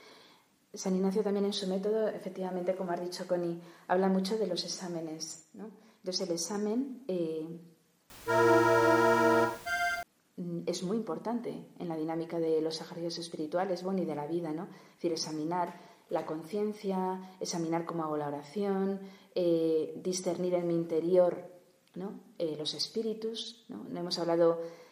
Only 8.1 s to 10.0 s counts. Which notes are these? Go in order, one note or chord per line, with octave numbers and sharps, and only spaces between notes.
A#2 E4 A#4
F5 G6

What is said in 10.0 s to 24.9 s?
es muy importante en la dinámica de los ejercicios espirituales, bueno, y de la vida, ¿no? Es decir, examinar la conciencia, examinar cómo hago la oración, eh, discernir en mi interior ¿no? Eh, los espíritus. ¿no? hemos hablado